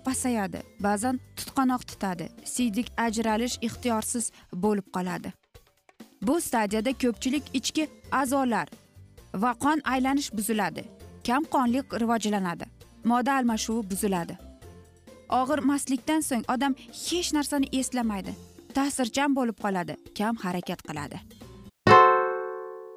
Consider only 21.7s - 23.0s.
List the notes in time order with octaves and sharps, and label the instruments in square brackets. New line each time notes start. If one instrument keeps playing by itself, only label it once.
[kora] F#4 A4 C5